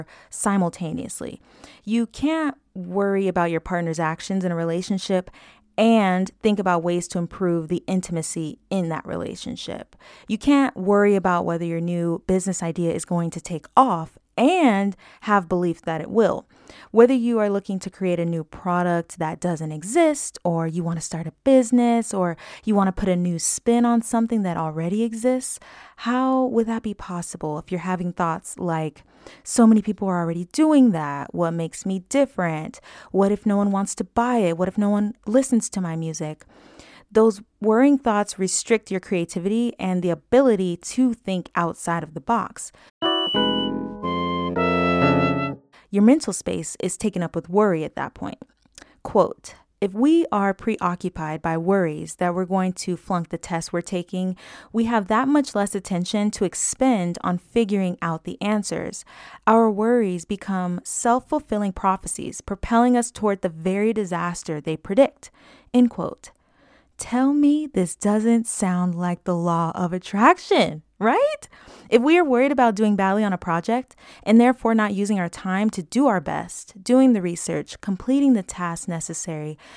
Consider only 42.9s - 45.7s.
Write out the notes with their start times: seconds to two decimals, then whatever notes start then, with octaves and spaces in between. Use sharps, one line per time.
43.02 E4 F#4 D5 F#7
43.34 F1 G#3 B4
44.03 F2 C6
44.56 F2 A#4 E5
45.02 C#3 D4 D#5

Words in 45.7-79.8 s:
Your mental space is taken up with worry at that point. Quote, if we are preoccupied by worries that we're going to flunk the test we're taking, we have that much less attention to expend on figuring out the answers. Our worries become self fulfilling prophecies, propelling us toward the very disaster they predict. End quote. Tell me this doesn't sound like the law of attraction, right? If we are worried about doing badly on a project and therefore not using our time to do our best, doing the research, completing the tasks necessary,